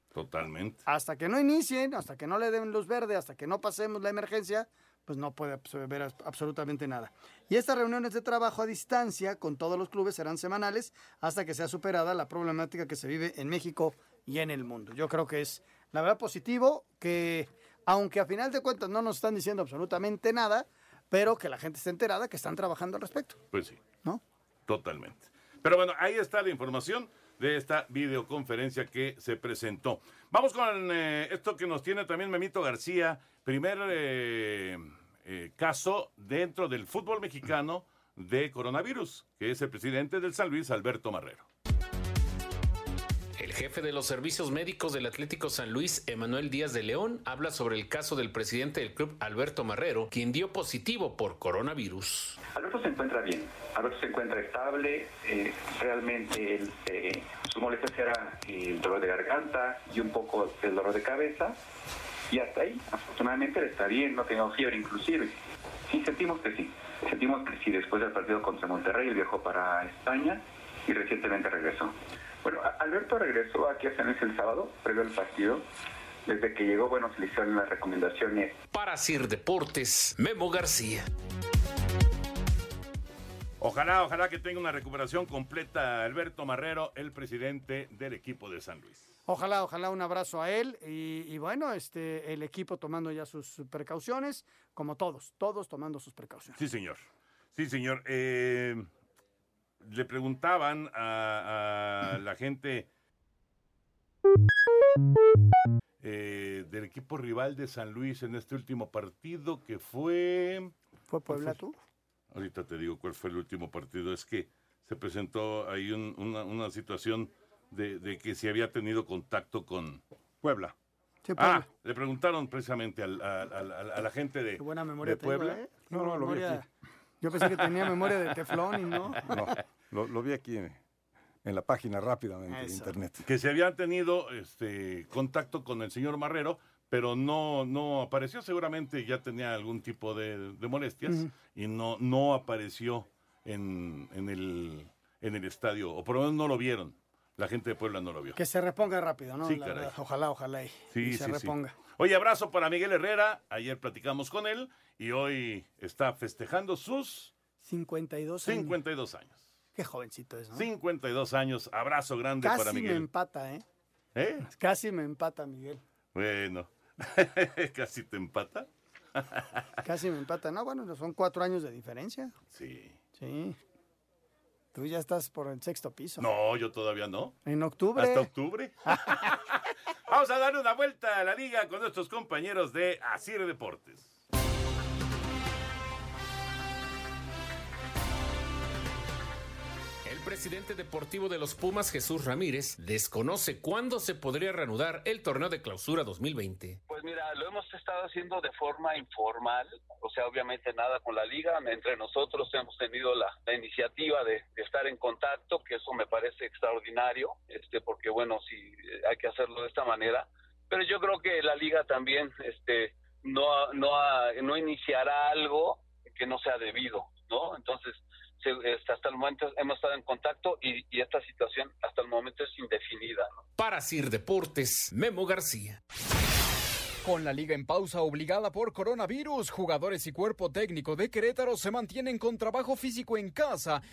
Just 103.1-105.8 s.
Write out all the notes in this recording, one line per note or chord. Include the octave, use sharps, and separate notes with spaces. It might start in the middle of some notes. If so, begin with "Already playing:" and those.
G4
G#2
G#6
A#4
C#5
C#3
A4
G#2
F#5
A#2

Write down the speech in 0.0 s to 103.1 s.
Totalmente. Hasta que no inicien, hasta que no le den luz verde, hasta que no pasemos la emergencia, pues no puede ver absolutamente nada. Y estas reuniones de trabajo a distancia con todos los clubes serán semanales hasta que sea superada la problemática que se vive en México y en el mundo. Yo creo que es, la verdad, positivo que, aunque a final de cuentas no nos están diciendo absolutamente nada, pero que la gente esté enterada que están trabajando al respecto. Pues sí. ¿No? Totalmente. Pero bueno, ahí está la información de esta videoconferencia que se presentó. Vamos con eh, esto que nos tiene también Memito García, primer eh, eh, caso dentro del fútbol mexicano de coronavirus, que es el presidente del San Luis, Alberto Marrero. El jefe de los servicios médicos del Atlético San Luis, Emanuel Díaz de León, habla sobre el caso del presidente del club, Alberto Marrero, quien dio positivo por coronavirus. Alberto se encuentra bien, Alberto se encuentra estable, eh, realmente eh, su molestia era el dolor de garganta y un poco el dolor de cabeza, y hasta ahí, afortunadamente, está bien, no tengo fiebre inclusive. Sí, sentimos que sí, sentimos que sí, después del partido contra Monterrey, él viajó para España y recientemente regresó. Bueno, Alberto regresó aquí a San Luis el sábado, previo al partido. Desde que llegó, bueno, se le hicieron las recomendaciones. Para Sir Deportes, Memo García. Ojalá, ojalá que tenga una recuperación completa Alberto Marrero, el presidente del equipo de San Luis. Ojalá, ojalá un abrazo a él y, bueno, este, el equipo tomando ya sus precauciones, como todos, todos tomando sus precauciones. Sí, señor. Sí, señor. Eh, le preguntaban a, la gente